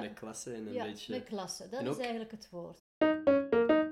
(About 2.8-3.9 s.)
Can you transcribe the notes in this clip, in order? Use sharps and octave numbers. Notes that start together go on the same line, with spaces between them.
D#4
C#4
A#3
D#4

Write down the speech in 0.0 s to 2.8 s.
met klasse en een ja beetje... met klasse. Dat is eigenlijk het woord.